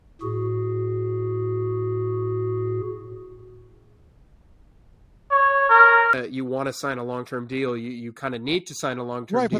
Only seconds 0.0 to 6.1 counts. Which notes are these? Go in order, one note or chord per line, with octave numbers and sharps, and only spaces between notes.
A2 F#4 G#4
C#5
A#4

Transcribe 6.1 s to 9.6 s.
to you want to sign a long term deal. You you kind of need to sign a long term right, deal.